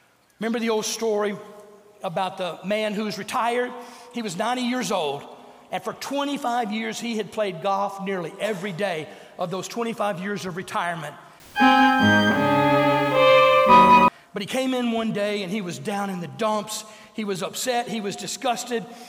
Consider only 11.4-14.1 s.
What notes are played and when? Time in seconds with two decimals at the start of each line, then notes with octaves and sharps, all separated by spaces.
11.55 C4 G#5 G6
11.99 G#2 G6
12.33 C#3 D4 G#4
13.13 C5 D5
13.67 D#2 F#3 B5 D#6